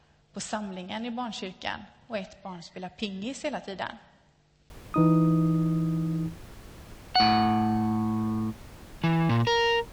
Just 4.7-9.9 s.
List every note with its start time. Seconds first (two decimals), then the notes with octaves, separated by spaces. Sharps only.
4.94 E3 D#4 D#6
7.16 A2 F#5
9.04 E3
9.29 A#2
9.47 A#4